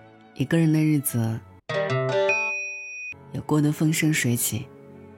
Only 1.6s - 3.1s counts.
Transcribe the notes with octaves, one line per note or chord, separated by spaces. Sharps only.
D#3 G3
C3
G3 D4
A3 D#7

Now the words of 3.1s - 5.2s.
也过得风生水起。